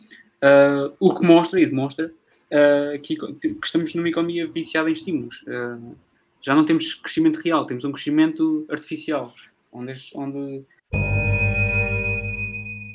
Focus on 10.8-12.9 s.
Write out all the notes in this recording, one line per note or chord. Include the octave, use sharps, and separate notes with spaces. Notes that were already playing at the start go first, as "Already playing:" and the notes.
G1 G#2 G3 A#4 D#7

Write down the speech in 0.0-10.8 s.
Uh, o que mostra e demonstra uh, que, que estamos numa economia viciada em estímulos. Uh, já não temos crescimento real, temos um crescimento artificial, onde, onde